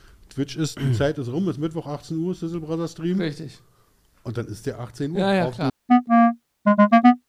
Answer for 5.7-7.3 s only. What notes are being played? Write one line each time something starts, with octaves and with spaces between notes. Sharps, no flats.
B3
A#3
G#3
G#3
A#3
B3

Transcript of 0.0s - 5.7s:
Twitch ist, die Zeit ist rum, ist Mittwoch 18 Uhr, Sizzle Brother Stream. richtig. Und dann ist der 18 Uhr, Ja, ja, ob klar.